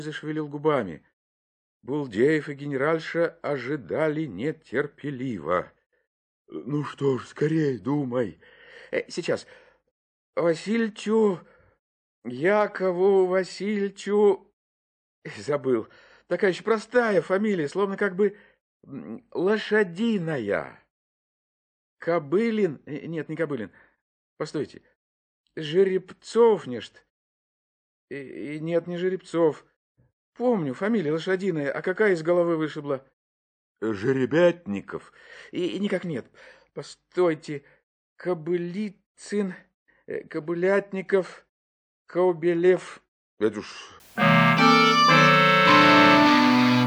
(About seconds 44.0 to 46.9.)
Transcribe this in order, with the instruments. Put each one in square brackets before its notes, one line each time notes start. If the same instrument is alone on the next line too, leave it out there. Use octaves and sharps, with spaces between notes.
[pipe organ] C3 A#3 [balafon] E3 G#3
[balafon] A#3 C4 [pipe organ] A4 A#4 [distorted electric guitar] D5
[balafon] D#3 B3 D#4 [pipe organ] F#3 A4 C5
[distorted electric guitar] A2 C3 [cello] D4 [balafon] B5 C6
[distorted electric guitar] B2